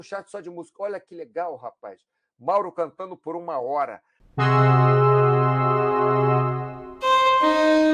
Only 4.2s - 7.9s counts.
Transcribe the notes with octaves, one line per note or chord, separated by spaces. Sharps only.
C3 F#4 G#4 D#5 C6 E6
C5
D#4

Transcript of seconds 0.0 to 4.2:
chat só de música. Olha que legal, rapaz. Mauro cantando por uma hora.